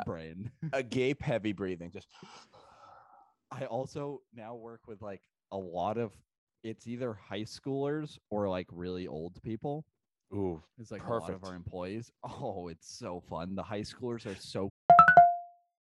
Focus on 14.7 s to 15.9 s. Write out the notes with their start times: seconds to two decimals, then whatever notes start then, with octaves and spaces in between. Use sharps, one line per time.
14.90 F5
14.99 E6
15.08 F#6
15.17 F5